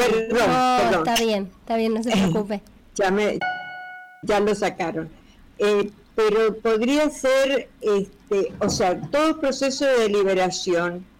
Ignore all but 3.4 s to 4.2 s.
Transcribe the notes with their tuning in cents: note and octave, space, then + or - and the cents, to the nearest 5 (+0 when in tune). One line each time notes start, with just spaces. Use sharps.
F#5 -15